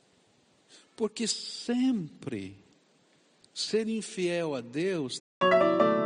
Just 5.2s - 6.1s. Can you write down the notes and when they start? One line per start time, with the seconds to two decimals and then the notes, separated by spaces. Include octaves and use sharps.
5.41 F#3 C#5
5.51 E5
5.60 E4 D5
5.79 A3 D5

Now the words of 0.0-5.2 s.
porque sempre ser infiel a Deus